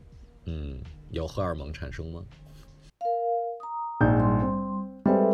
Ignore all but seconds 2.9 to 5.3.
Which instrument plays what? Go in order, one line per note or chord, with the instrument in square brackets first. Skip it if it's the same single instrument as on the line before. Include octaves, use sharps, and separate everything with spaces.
[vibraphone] A#4 F5
A#5 D#6
[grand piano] A#1 G#2 G6
[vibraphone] G3 C6
[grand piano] C4
[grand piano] G3 G#3 C4 [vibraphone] A4 B4 E5